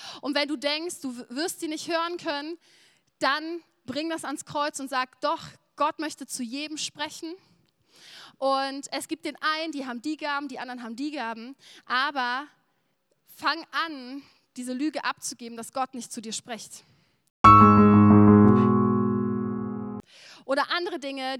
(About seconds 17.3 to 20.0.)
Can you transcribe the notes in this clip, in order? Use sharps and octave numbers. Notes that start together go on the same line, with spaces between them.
G#2 C#6 E6
G#3
G#3
G#2
G#2
G#3
B2